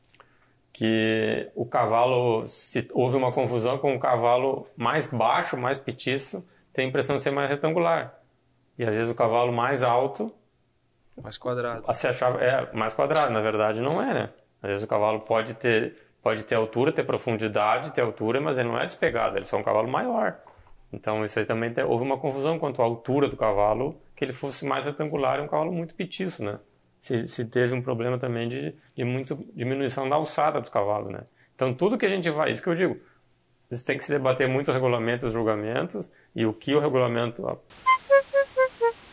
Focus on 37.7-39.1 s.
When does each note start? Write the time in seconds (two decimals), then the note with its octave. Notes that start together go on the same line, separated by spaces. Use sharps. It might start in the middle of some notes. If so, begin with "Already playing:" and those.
37.87 C6
38.10 C#5
38.34 C#5
38.57 C5
38.81 A#4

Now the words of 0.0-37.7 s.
que o cavalo, se houve uma confusão com o cavalo mais baixo, mais petiço, tem a impressão de ser mais retangular. E às vezes o cavalo mais alto mais quadrado. Você achava, é, mais quadrado, na verdade não é, né? Às vezes o cavalo pode ter, pode ter altura, ter profundidade, ter altura, mas ele não é despegado, ele é só um cavalo maior. Então isso aí também houve uma confusão quanto à altura do cavalo, que ele fosse mais retangular e um cavalo muito petiço, né? Se, se teve um problema também de, de muito diminuição da alçada do cavalo, né? Então tudo que a gente vai, isso que eu digo, você tem que se debater muito o regulamento os julgamentos e o que o regulamento